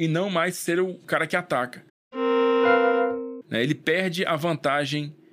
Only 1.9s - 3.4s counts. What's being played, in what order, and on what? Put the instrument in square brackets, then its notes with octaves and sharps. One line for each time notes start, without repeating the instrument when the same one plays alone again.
[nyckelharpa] C4 A#4
[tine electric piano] B4 F5 F6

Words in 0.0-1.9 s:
e não mais ser o cara que ataca.